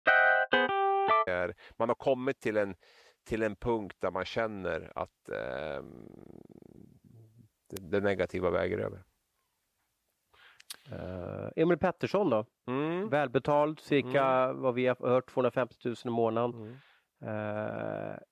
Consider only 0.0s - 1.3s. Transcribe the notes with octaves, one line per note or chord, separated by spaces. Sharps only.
C5 D#5 E5 F#5 G5
B3 G#4 C5
G4
A4 E5 D6